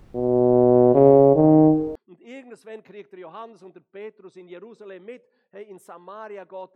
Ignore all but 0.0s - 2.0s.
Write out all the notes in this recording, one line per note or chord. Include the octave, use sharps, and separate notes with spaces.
B2
C#3
D#3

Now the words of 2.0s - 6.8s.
Und irgendwann kriegt der Johannes und der Petrus in Jerusalem mit, hey, in Samaria geht